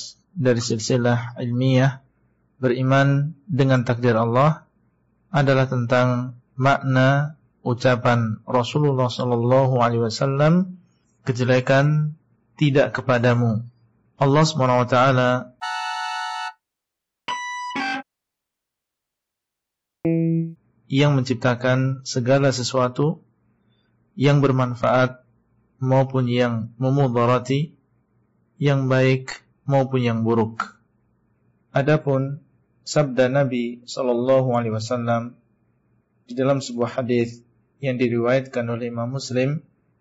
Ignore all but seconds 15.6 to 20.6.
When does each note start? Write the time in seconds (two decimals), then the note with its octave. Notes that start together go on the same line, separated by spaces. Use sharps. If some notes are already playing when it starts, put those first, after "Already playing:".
15.62 F#5 A5 A#5 E6 F#6
17.29 B5
17.76 C#4 G5
20.05 E3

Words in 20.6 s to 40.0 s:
yang menciptakan segala sesuatu yang bermanfaat maupun yang memudarati, yang baik maupun yang buruk. Adapun sabda Nabi sallallahu alaihi wasallam di dalam sebuah hadis yang diriwayatkan oleh Imam Muslim,